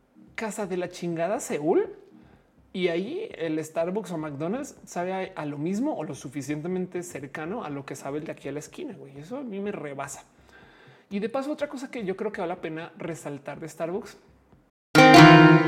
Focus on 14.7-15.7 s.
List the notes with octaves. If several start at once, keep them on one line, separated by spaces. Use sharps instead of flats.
D#3 C4
D#3 E3 F4